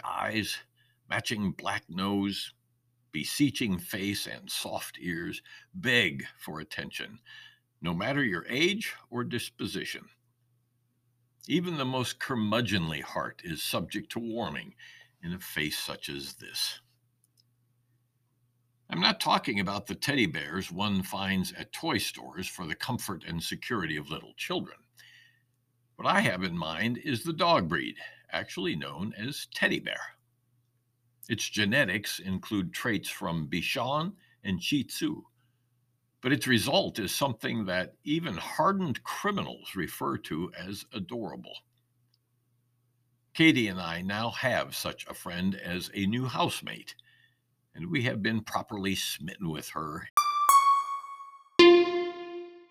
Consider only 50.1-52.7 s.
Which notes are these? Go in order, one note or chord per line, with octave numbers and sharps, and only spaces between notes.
D6
C#6
F4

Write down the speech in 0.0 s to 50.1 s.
eyes, matching black nose, beseeching face, and soft ears beg for attention, no matter your age or disposition. Even the most curmudgeonly heart is subject to warming in a face such as this. I'm not talking about the teddy bears one finds at toy stores for the comfort and security of little children. What I have in mind is the dog breed, actually known as teddy bear. Its genetics include traits from Bichon and Shih Tzu, but its result is something that even hardened criminals refer to as adorable. Katie and I now have such a friend as a new housemate, and we have been properly smitten with her